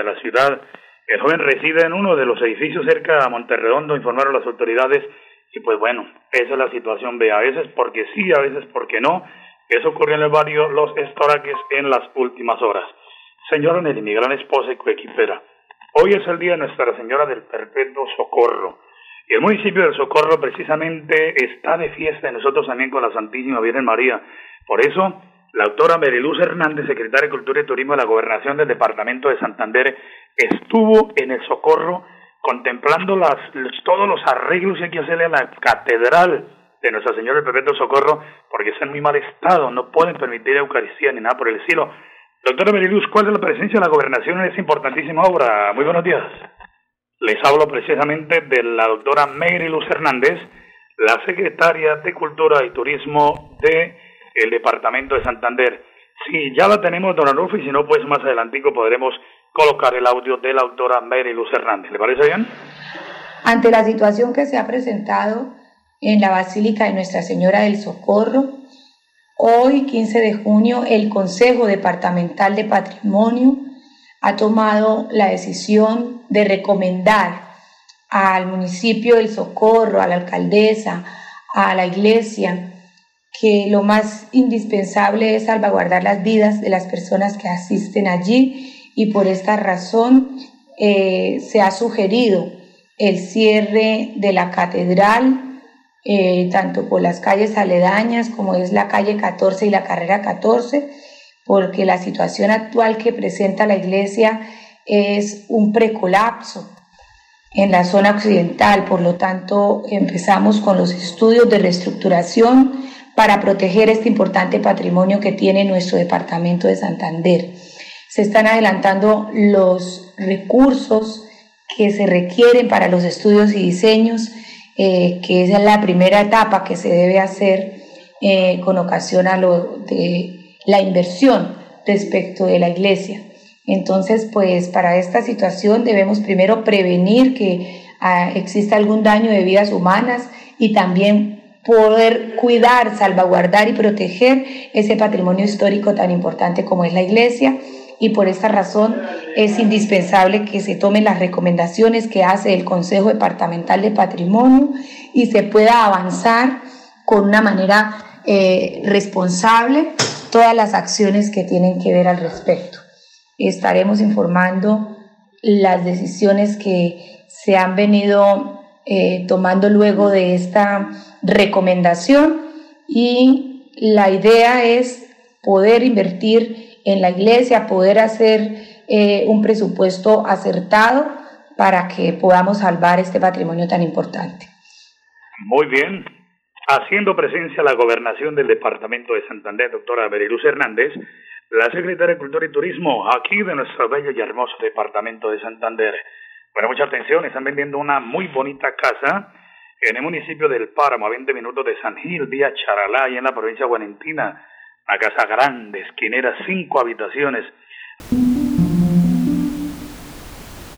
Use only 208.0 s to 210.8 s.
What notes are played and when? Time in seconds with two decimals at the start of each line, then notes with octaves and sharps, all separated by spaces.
208.12 B3
208.36 D4
208.58 F3
208.81 F3
209.04 B3
209.27 D4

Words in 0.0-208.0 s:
la ciudad. El joven reside en uno de los edificios cerca a Monterredondo, informaron las autoridades, y pues bueno, esa es la situación, ve, a veces porque sí, a veces porque no. Eso ocurrió en el barrio Los Estoraques en las últimas horas. Señora Nelly, mi gran esposa y coequipera, Hoy es el día de Nuestra Señora del Perpetuo Socorro. Y el municipio del Socorro precisamente está de fiesta y nosotros también con la Santísima Virgen María. Por eso, la autora Meriluz Hernández, secretaria de Cultura y Turismo de la Gobernación del Departamento de Santander, estuvo en el Socorro contemplando todos los arreglos que hay que hacerle a la catedral de Nuestra Señora del Perpetuo Socorro, porque está en muy mal estado, no pueden permitir Eucaristía ni nada por el estilo. Doctora Meriluz, ¿cuál es la presencia de la gobernación en esta importantísima obra? Muy buenos días. Les hablo precisamente de la doctora Meriluz Hernández, la secretaria de Cultura y Turismo del el Departamento de Santander. Si ya la tenemos, don Arnulfo, y si no, pues más adelantico podremos colocar el audio de la doctora Meriluz Hernández. ¿Le parece bien? Ante la situación que se ha presentado en la Basílica de Nuestra Señora del Socorro, Hoy, 15 de junio, el Consejo Departamental de Patrimonio ha tomado la decisión de recomendar al municipio del Socorro, a la alcaldesa, a la iglesia, que lo más indispensable es salvaguardar las vidas de las personas que asisten allí y por esta razón eh, se ha sugerido el cierre de la catedral eh, tanto por las calles aledañas como es la calle 14 y la carrera 14, porque la situación actual que presenta la iglesia es un precolapso en la zona occidental, por lo tanto empezamos con los estudios de reestructuración para proteger este importante patrimonio que tiene nuestro departamento de Santander. Se están adelantando los recursos que se requieren para los estudios y diseños eh, que es la primera etapa que se debe hacer eh, con ocasión a lo de la inversión respecto de la iglesia. Entonces, pues para esta situación debemos primero prevenir que ah, exista algún daño de vidas humanas y también poder cuidar, salvaguardar y proteger ese patrimonio histórico tan importante como es la iglesia y por esta razón es indispensable que se tomen las recomendaciones que hace el Consejo Departamental de Patrimonio y se pueda avanzar con una manera eh, responsable todas las acciones que tienen que ver al respecto. Estaremos informando las decisiones que se han venido eh, tomando luego de esta recomendación y la idea es poder invertir en la iglesia, poder hacer eh, un presupuesto acertado para que podamos salvar este patrimonio tan importante. Muy bien. Haciendo presencia la gobernación del departamento de Santander, doctora Beriluz Hernández, la secretaria de Cultura y Turismo, aquí de nuestro bello y hermoso departamento de Santander. Bueno, mucha atención, están vendiendo una muy bonita casa en el municipio del Páramo, a 20 minutos de San Gil, vía Charalá, y en la provincia de Guarentina. Una casa grande, esquinera, cinco habitaciones,